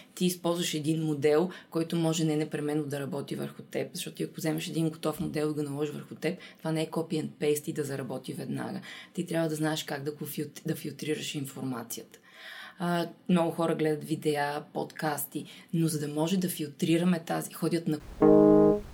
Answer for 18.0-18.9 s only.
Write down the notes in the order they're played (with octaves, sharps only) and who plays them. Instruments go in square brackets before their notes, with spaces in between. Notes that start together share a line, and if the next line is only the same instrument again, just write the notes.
[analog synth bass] D#3 [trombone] G#3